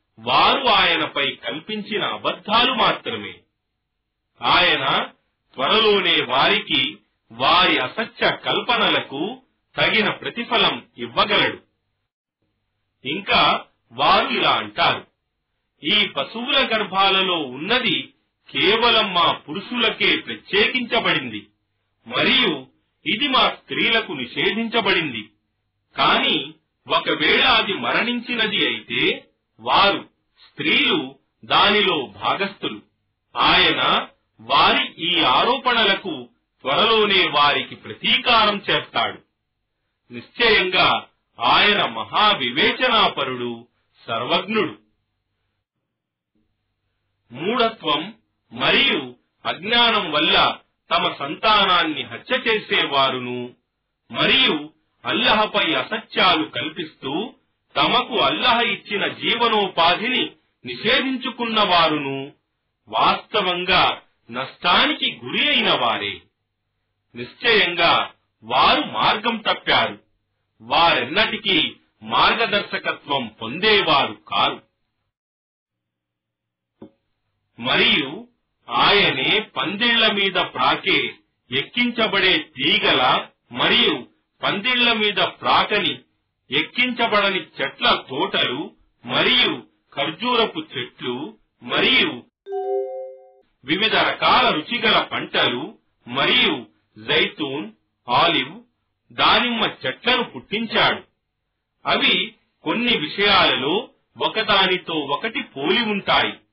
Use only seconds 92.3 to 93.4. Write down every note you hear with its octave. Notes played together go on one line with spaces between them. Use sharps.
G4
F#5
G4
C5